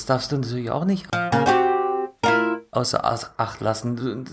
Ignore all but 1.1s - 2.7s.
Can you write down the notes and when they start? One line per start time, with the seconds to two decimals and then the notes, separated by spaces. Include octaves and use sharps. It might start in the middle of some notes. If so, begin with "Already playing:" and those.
1.13 F3
1.32 C#3 A#3
1.46 C4 F#4 G4
2.23 E4 F4 A#4